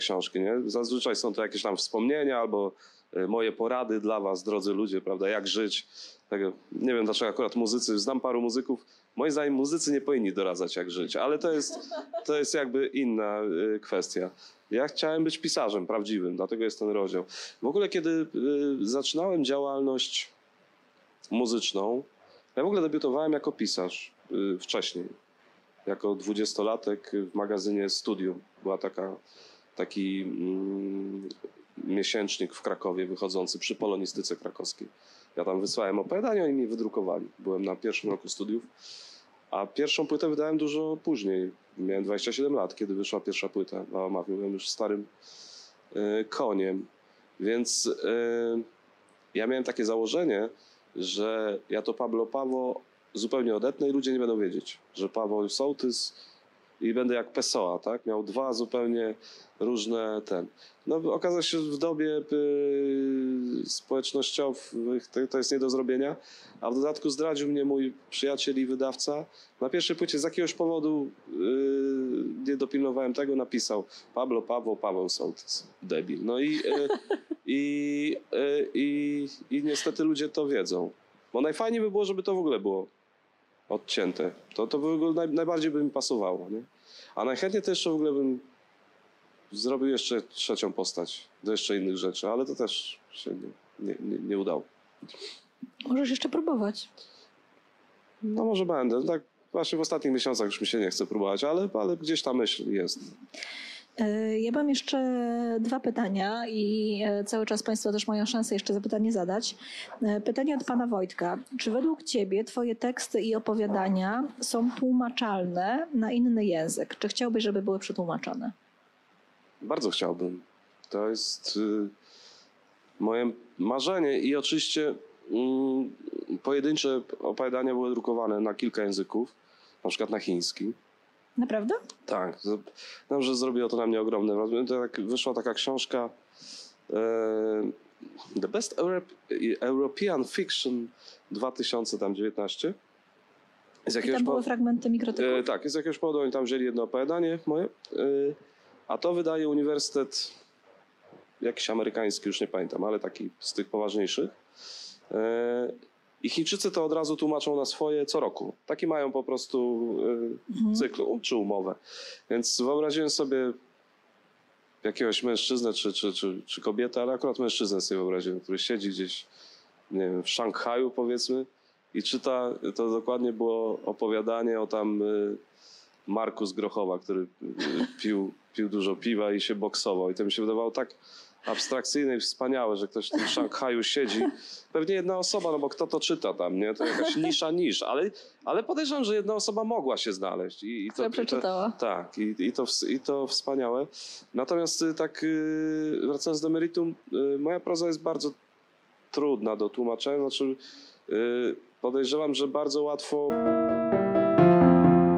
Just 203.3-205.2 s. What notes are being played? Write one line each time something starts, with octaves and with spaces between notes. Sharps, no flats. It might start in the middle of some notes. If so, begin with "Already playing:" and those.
Already playing: A#3 E4
E4
E4
G3
E4
F3
F2
F3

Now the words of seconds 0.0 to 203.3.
książki, nie? Zazwyczaj są to jakieś tam wspomnienia albo y, moje porady dla was, drodzy ludzie, prawda, jak żyć. Tego, nie wiem dlaczego akurat muzycy, znam paru muzyków. Moim zdaniem muzycy nie powinni doradzać jak żyć, ale to jest, to jest jakby inna y, kwestia. Ja chciałem być pisarzem prawdziwym, dlatego jest ten rozdział. W ogóle kiedy y, zaczynałem działalność muzyczną, ja w ogóle debiutowałem jako pisarz wcześniej. Jako dwudziestolatek w magazynie Studium. Była taka, taki mm, miesięcznik w Krakowie wychodzący przy polonistyce krakowskiej. Ja tam wysłałem opowiadania i mi wydrukowali. Byłem na pierwszym roku studiów. A pierwszą płytę wydałem dużo później. Miałem 27 lat, kiedy wyszła pierwsza płyta na Omawiu. Byłem już starym y, koniem. Więc y, ja miałem takie założenie, że ja to Pablo Paweł zupełnie odetnę i ludzie nie będą wiedzieć, że Paweł Sołtys i będę jak Pessoa, tak? Miał dwa zupełnie różne ten. No okazało się, w dobie y, społecznościowych to, jest nie do zrobienia, a w dodatku zdradził mnie mój przyjaciel i wydawca. Na pierwszej płycie z jakiegoś powodu y, nie dopilnowałem tego, napisał Pablo Paweł, Paweł Sołtys. Debil. No i, y, i, y, i, i niestety ludzie to wiedzą. Bo najfajniej by było, żeby to w ogóle było odcięte. To, to by ogóle naj, najbardziej by mi pasowało. Nie? A najchętniej to jeszcze w ogóle bym zrobił jeszcze trzecią postać do jeszcze innych rzeczy, ale to też się nie, nie, nie, nie udało. Możesz jeszcze próbować. No może będę. Tak właśnie w ostatnich miesiącach już mi się nie chce próbować, ale, ale gdzieś ta myśl jest. E, Ja mam jeszcze dwa pytania i e, cały czas Państwo też mają szansę jeszcze zapytanie zadać. E, Pytanie od Pana Wojtka. Czy według Ciebie Twoje teksty i opowiadania są tłumaczalne na inny język? Czy chciałbyś, żeby były przetłumaczone? Bardzo chciałbym. To jest y, moje marzenie i oczywiście mm, pojedyncze opowiadania były drukowane na kilka języków, na przykład na chiński. Naprawdę? Tak, wiem, że zrobiło to na mnie ogromne wrażenie. Tak, wyszła taka książka e, The Best Europe, European Fiction 2019. Z I tam były fragmenty mikrotyków? E, tak, z jakiegoś powodu oni tam wzięli jedno opowiadanie moje, e, a to wydaje uniwersytet jakiś amerykański, już nie pamiętam, ale taki z tych poważniejszych. E, I Chińczycy to od razu tłumaczą na swoje co roku. Taki mają po prostu e, cykl um, czy umowę. Więc wyobraziłem sobie jakiegoś mężczyznę czy, czy, czy, czy kobietę, ale akurat mężczyznę sobie wyobraziłem, który siedzi gdzieś nie wiem, w Szanghaju powiedzmy i czyta, to dokładnie było opowiadanie o tam y, Marku z Grochowa, który y, pił pił dużo piwa i się boksował. I to mi się wydawało tak abstrakcyjne i wspaniałe, że ktoś w tym Szanghaju siedzi. Pewnie jedna osoba, no bo kto to czyta tam, nie? To jakaś nisza nisz, ale, ale podejrzewam, że jedna osoba mogła się znaleźć. I, i to, Która i to, przeczytała. tak, i, i, to, i to wspaniałe. Natomiast y, tak y, wracając do meritum, y, moja proza jest bardzo trudna do tłumaczenia. Znaczy, podejrzewam, że bardzo łatwo